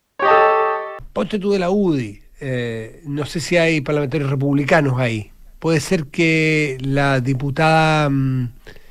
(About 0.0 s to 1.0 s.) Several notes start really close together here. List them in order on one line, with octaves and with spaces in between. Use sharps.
C#5 G4 D#5 A5 A4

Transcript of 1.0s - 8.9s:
Ponte tú de la UDI. Eh, no sé si hay parlamentarios republicanos ahí puede ser que la diputada, mm,